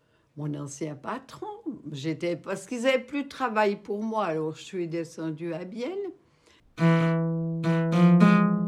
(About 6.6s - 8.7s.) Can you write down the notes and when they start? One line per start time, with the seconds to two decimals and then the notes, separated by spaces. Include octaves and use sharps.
6.79 E3
7.64 E3
7.93 F3
8.21 G#3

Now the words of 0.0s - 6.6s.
mon ancien patron. J'étais parce qu'ils n'avaient plus de travail pour moi, alors je suis descendue à Bienne.